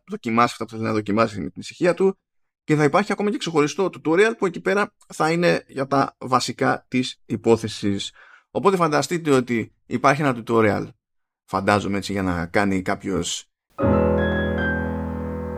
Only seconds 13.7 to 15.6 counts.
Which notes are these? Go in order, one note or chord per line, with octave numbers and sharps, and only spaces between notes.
E2 B2 G#3 C#4 D#6
E6
G#6
G#6
G6